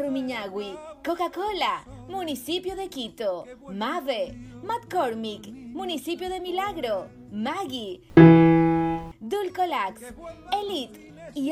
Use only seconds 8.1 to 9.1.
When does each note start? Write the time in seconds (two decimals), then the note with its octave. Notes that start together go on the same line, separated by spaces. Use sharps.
8.17 E3